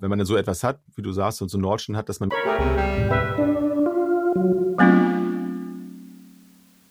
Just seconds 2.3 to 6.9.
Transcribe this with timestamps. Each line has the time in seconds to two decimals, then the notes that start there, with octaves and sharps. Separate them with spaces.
2.31 A#4 C#5 B5
2.45 A3 G4 G#4 A#4
2.58 C#2 C3 G#3 B3
2.77 G3
2.96 D2 G#2 B2
3.11 C3 B4 E5
3.38 D4
3.86 F4
4.36 F#3
4.78 F#3 A3 B3 C4 D4 F4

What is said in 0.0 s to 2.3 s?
wenn man dann so etwas hat, wie du sagst, und so Nordschen hat, dass man